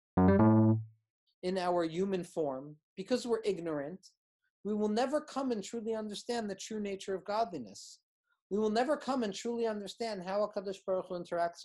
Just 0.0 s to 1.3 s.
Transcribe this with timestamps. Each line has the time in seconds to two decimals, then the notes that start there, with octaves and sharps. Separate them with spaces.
0.17 F#2
0.28 G3
0.39 A2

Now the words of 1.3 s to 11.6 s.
in our human form, because we're ignorant, we will never come and truly understand the true nature of godliness. We will never come and truly understand how HaKadosh Baruch Hu interacts